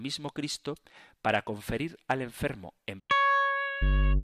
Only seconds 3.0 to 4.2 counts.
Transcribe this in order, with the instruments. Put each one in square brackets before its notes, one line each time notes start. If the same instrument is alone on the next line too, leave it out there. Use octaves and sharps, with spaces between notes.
[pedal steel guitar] C#5
[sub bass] G1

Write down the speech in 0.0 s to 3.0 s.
mismo Cristo para conferir al enfermo en